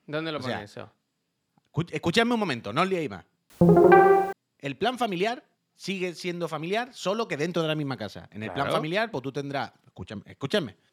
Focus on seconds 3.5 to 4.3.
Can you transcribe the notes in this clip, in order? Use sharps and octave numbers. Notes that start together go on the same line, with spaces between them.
F3
G#4
F4
F#3
G4